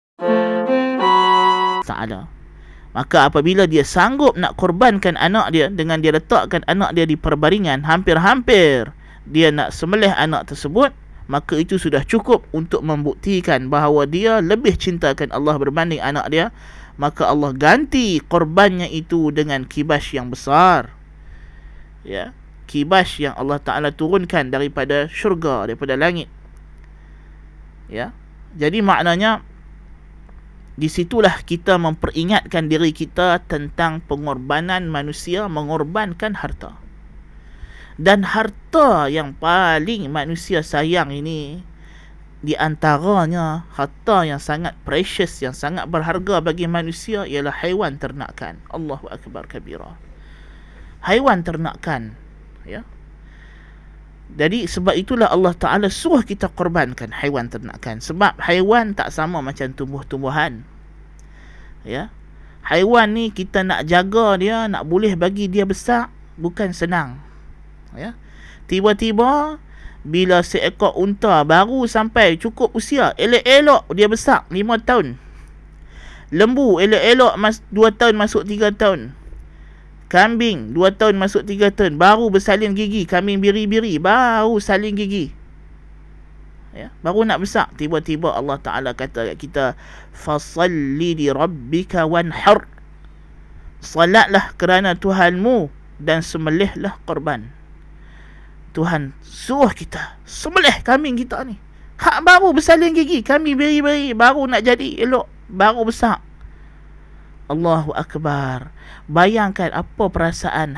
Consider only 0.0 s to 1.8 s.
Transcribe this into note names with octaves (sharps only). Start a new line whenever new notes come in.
F3 A3
C4
F#3 B5